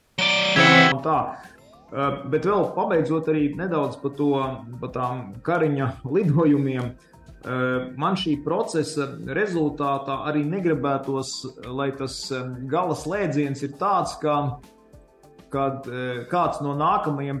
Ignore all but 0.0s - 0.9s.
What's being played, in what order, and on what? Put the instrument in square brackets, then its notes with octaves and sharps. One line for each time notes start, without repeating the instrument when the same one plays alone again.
[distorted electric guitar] F#3 D5 [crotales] G7
[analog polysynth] C#3 E3 C4 [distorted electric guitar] G4 F#5 [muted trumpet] E5 [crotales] G#6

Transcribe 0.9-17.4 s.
un tā. Bet vēl pabeidzot arī nedaudz par to, par tām kariņa lidojumiem. Man šī procesa rezultātā arī negribētos, lai tas gala slēdziens ir tāds, ka kad kāds no nākamajiem